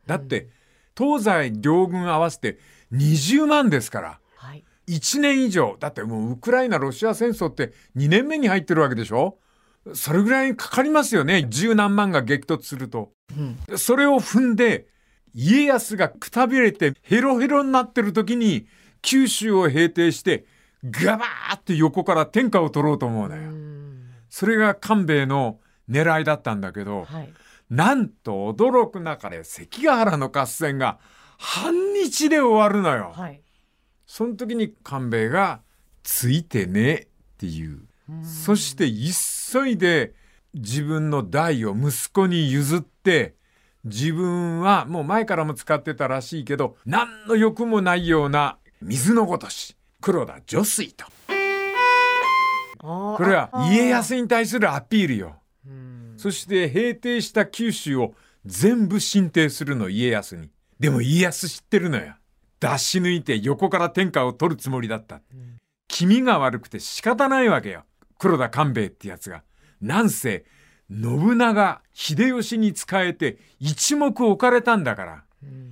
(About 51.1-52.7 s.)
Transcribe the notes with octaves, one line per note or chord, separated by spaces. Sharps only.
G4
B4
C6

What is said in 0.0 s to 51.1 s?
だって、東西両軍合わせて 20万ですから。はい、1年以上。だってもうウクライナ・ロシア戦争って2年目に入ってるわけでしょ それぐらいかかりますよね。十何万が激突すると。うん、それを踏んで、家康がくたびれてヘロヘロになってる時に、九州を平定して、ガバーって横から天下を取ろうと思うのよ。それが官兵衛の狙いだったんだけど、はい、なんと驚く中で関ヶ原の合戦が半日で終わるのよ。はい、その時に官兵衛がついてねっていう。そして急いで自分の代を息子に譲って、自分はもう前からも使ってたらしいけど、何の欲もないような水のごとし、黒田女水と。